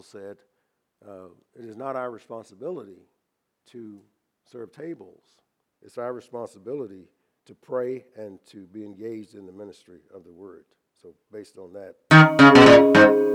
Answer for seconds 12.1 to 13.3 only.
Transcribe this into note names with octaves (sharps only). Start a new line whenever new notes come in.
D#3
C#3
B2
A#2
G#2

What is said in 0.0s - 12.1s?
said, uh, It is not our responsibility to serve tables, it's our responsibility to pray and to be engaged in the ministry of the word. So, based on that,